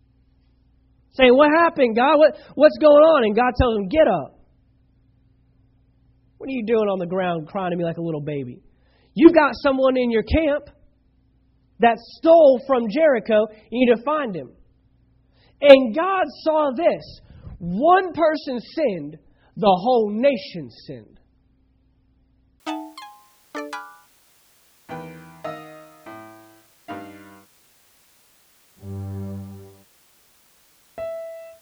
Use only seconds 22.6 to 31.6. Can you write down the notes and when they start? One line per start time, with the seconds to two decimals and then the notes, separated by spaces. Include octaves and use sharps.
22.66 D#4 E5 F#5 G#5 A5
22.97 G#5 C6
23.55 D4 A4 D5
23.73 G#5 B5 D6 F6 F#6
24.89 E2 D#3 B4 G5
25.44 D#3 D#5 F5 F#5 E6
26.06 A2
26.88 G2 G3 D#4 F5
28.80 G2 G3
30.98 E5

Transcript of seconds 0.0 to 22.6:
saying, What happened, God? What, what's going on? And God tells him, Get up. What are you doing on the ground crying to me like a little baby? You've got someone in your camp that stole from Jericho. You need to find him. And God saw this. One person sinned, the whole nation sinned.